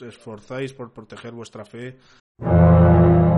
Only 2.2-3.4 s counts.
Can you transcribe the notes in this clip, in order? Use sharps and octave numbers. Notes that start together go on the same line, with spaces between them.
A#1 F2 E3 F3 G3